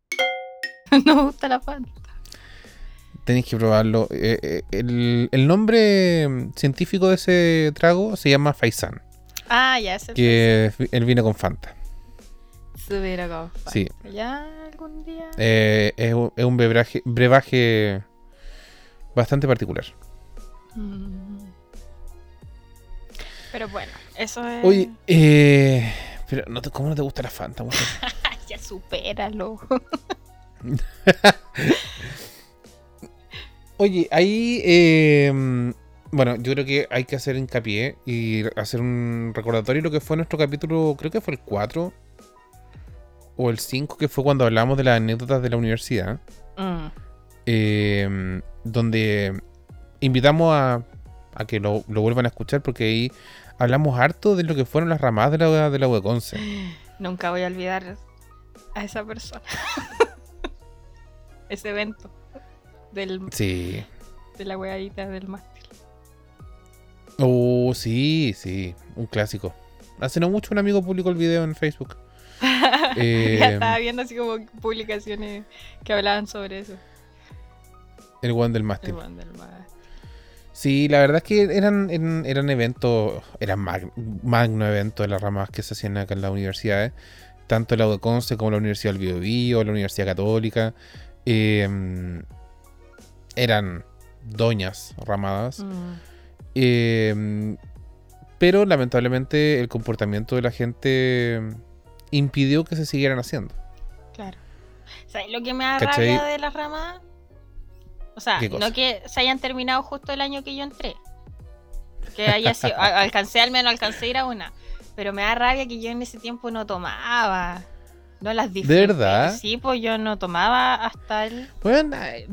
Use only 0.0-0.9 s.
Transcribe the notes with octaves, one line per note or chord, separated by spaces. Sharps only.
C#7
C5 F#5 C7
A#6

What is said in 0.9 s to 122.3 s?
no me gusta la Fanta. Tenéis que probarlo. Eh, eh, el, el nombre científico de ese trago se llama Faisan, Ah, ya, es el que es el vino con Fanta. Sí. Ya algún día. Eh, es, un- es un brebaje, brebaje bastante particular. Mm. Pero bueno, eso es. Oye, eh, pero no te- ¿cómo no te gusta la Fanta? ya supéralo. Oye, ahí, eh, bueno, yo creo que hay que hacer hincapié y hacer un recordatorio de lo que fue nuestro capítulo, creo que fue el 4 o el 5, que fue cuando hablamos de las anécdotas de la universidad, Mm. eh, donde invitamos a, a que lo, lo vuelvan a escuchar porque ahí hablamos harto de lo que fueron las ramadas de la, de la UECONCE. Nunca voy a olvidar a esa persona. Ese evento del, Sí. de la weadita del mástil. Oh, sí, sí, un clásico. Hace no mucho un amigo publicó el video en Facebook. Eh, ya estaba viendo así como publicaciones que hablaban sobre eso. El One del Mástil. Sí, la verdad es que eran, eran, eventos, eran magno eventos de las ramas que se hacían acá en las universidades, tanto la UDECONCE como la Universidad del Biobío, la Universidad Católica. Em, eran doñas ramadas. Mm. Em, pero lamentablemente el comportamiento de la gente impidió que se siguieran haciendo. Claro. O sea, lo que me da rabia de las ramas o sea, no que se hayan terminado justo el año que yo entré. Que haya sido, alcancé al menos, alcancé a ir a una. Pero me da rabia que yo en ese tiempo no tomaba. No las disfruté. ¿De verdad? Sí, pues yo no tomaba hasta el... Bueno,